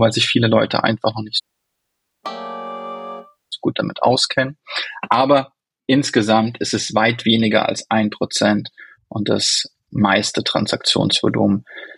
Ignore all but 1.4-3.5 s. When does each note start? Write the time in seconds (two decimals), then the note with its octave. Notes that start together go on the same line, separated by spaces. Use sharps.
2.26 F#3 A3 A#3 G4 G#4 D5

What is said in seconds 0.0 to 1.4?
weil sich viele Leute einfach noch nicht